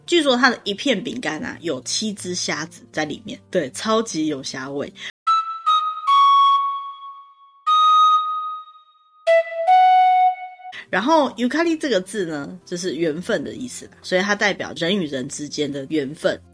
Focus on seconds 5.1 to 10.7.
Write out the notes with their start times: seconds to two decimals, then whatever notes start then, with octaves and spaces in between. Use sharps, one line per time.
5.27 E6
5.67 D#6
6.07 C#6
7.67 D#6
9.27 E5
9.67 F#5